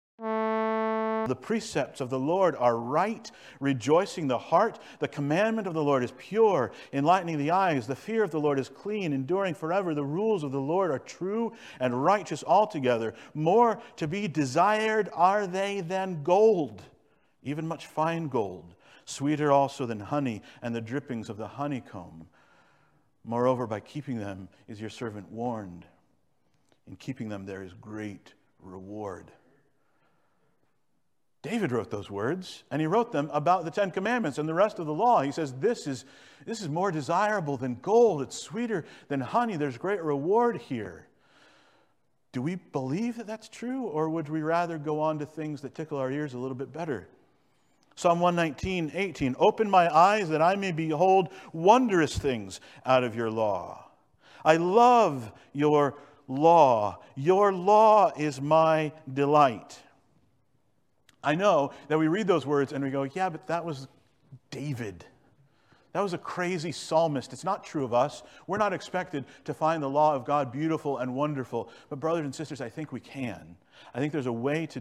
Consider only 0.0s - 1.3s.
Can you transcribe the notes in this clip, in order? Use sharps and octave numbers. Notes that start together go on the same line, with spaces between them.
A3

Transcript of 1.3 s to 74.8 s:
The precepts of the Lord are right, rejoicing the heart. The commandment of the Lord is pure, enlightening the eyes. The fear of the Lord is clean, enduring forever. The rules of the Lord are true and righteous altogether. More to be desired are they than gold, even much fine gold sweeter also than honey and the drippings of the honeycomb. Moreover, by keeping them is your servant warned. In keeping them, there is great reward. David wrote those words, and he wrote them about the Ten Commandments and the rest of the law. He says, This is, this is more desirable than gold, it's sweeter than honey. There's great reward here. Do we believe that that's true, or would we rather go on to things that tickle our ears a little bit better? Psalm 119, 18. Open my eyes that I may behold wondrous things out of your law. I love your law. Your law is my delight. I know that we read those words and we go, yeah, but that was David. That was a crazy psalmist. It's not true of us. We're not expected to find the law of God beautiful and wonderful. But, brothers and sisters, I think we can. I think there's a way to